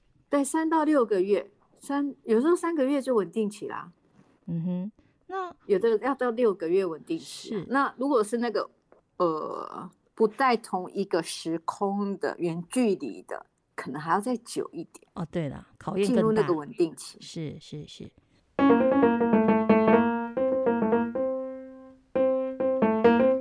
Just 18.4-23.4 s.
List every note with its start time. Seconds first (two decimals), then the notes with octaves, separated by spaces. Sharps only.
18.59 C#4
18.70 A#3
18.80 C4
18.91 C#4
19.02 A#3
19.20 A#3
19.33 A3
19.48 A3
19.69 A3
19.88 A3
19.93 A#3
20.37 C4
20.52 C4
20.66 A#3
20.82 A3
20.92 A#3
21.15 C4
22.15 C4
22.60 C4
22.82 A3
23.04 A#3
23.19 C4